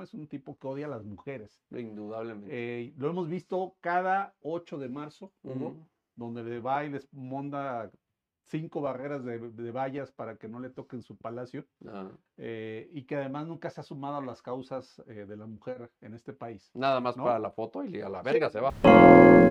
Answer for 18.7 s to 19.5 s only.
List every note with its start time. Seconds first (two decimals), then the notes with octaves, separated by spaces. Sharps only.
18.84 F1 F2 A#2 C#5 F5